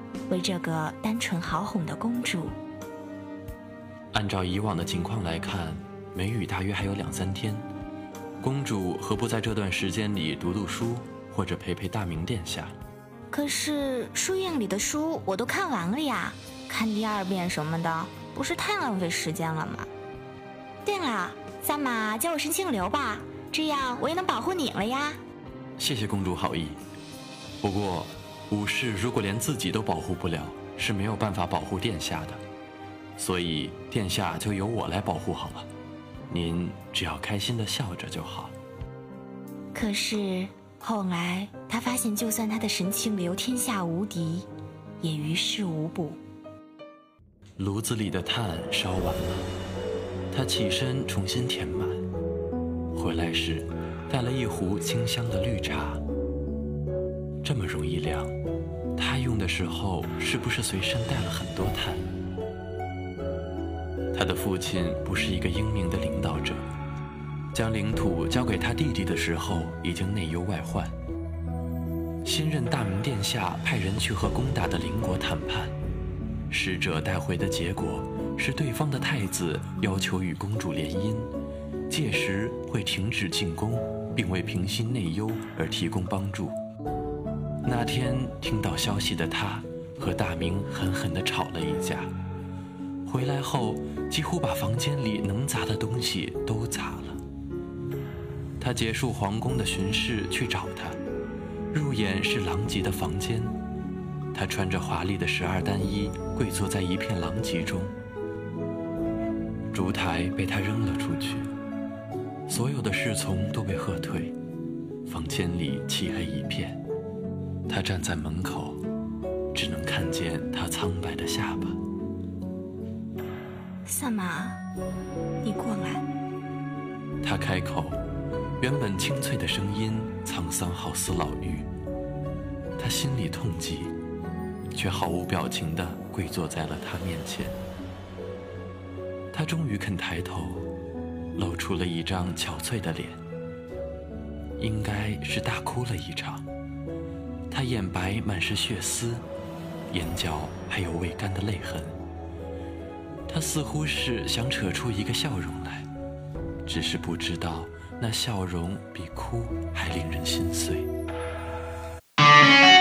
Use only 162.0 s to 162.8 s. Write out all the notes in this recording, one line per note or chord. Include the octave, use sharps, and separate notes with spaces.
D3
C#4
F#4